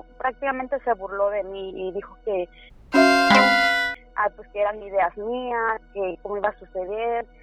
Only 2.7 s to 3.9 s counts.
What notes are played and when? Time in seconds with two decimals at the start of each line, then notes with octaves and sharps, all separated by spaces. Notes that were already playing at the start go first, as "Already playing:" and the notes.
2.94 C#4 F#4 C5 E5 F5
3.30 G#3 C4 B4 G5 B5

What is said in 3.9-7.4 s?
ah, pues que eran ideas mías, que cómo iba a suceder,